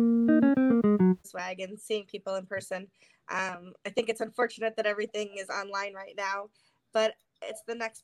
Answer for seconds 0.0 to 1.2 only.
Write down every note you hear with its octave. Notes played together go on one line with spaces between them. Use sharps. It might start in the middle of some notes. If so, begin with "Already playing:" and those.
Already playing: A#3
D#4
C#4
C4
A#3
G#3
F#3